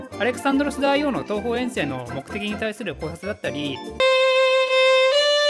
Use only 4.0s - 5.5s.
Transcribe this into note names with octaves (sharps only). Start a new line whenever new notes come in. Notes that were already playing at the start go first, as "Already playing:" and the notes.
Already playing: C5
C5
D5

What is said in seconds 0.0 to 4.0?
アレクサンドロス大王の東方遠征の目的に対する考察だったり